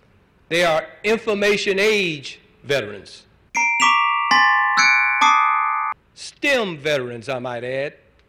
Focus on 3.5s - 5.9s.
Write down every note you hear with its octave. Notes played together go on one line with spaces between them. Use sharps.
A#5 C7 D7
A#5 C#6 D6 B6 E7 F7
G#5 C6 A6 B6
E6 F#6 G#6 C#7 D7
A5 D6 D#6 C7